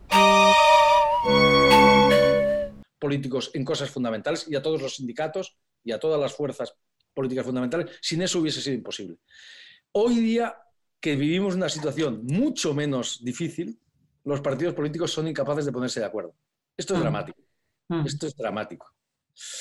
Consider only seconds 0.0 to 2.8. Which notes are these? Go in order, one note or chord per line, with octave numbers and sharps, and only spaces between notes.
G3 D#5 A#5 D6
D5
C#2 B4 C#6
A5
D5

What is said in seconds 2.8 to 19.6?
políticos en cosas fundamentales y a todos los sindicatos y a todas las fuerzas políticas fundamentales, sin eso hubiese sido imposible. Hoy día que vivimos una situación mucho menos difícil, los partidos políticos son incapaces de ponerse de acuerdo. Esto es mm. dramático. Mm. Esto es dramático.